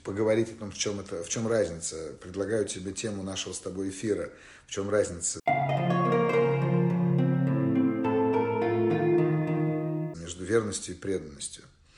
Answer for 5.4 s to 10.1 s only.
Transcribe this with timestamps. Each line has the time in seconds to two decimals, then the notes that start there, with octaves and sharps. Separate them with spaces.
5.48 C#3 F5
5.69 D#5
5.77 F3
5.90 C#5
6.05 A#3
6.12 A#4
6.29 C5
6.33 C#3 A#4
6.62 F3
6.90 C#3
7.18 C4
7.47 A2
7.75 C4
8.04 A2 A4
8.33 A3 A#4
8.61 A3 F4
8.90 D#3 F4
9.18 D#3
9.47 D#3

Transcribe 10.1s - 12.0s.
между верностью и преданностью.